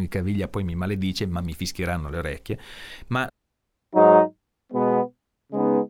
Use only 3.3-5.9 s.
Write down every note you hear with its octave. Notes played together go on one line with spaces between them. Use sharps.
G#2 F#3 D#4
B2 G#3 B3
C#3 G#3 B3 D#4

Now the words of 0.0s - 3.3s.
di caviglia, poi mi maledice, ma mi fischieranno le orecchie. Ma